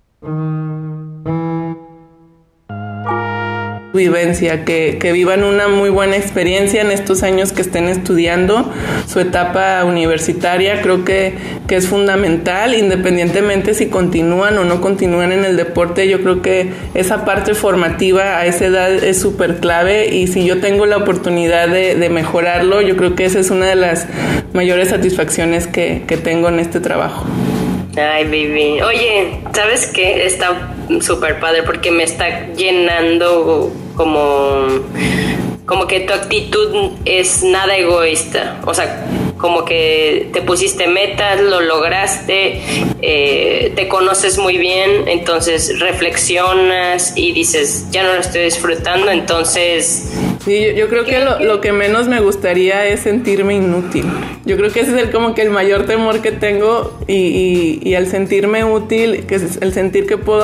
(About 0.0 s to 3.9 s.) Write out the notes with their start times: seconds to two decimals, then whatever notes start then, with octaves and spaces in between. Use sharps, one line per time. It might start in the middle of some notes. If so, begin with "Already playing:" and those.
0.24 D#3
1.25 E3
2.69 G#2 F5
3.06 F4 A#4 G#5 D6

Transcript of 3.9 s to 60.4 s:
vivencia, que, vivan una muy buena experiencia en estos años que estén estudiando su etapa universitaria. Creo que, que es fundamental, independientemente si continúan o no continúan en el deporte. Yo creo que esa parte formativa a esa edad es súper clave y si yo tengo la oportunidad de, mejorarlo, yo creo que esa es una de las satisfacciones que, que tengo en este trabajo. Ay, baby. Oye, ¿sabes qué? Está súper padre porque me está llenando como como que tu actitud es nada egoísta. O sea, como que te pusiste metas, lo lograste, eh, te conoces muy bien, entonces reflexionas y dices, ya no lo estoy disfrutando, entonces... Sí, yo, creo que lo, que menos me gustaría es sentirme inútil. Yo creo que ese es el, como que el mayor temor que tengo y, y, al sentirme útil, que es el sentir que puedo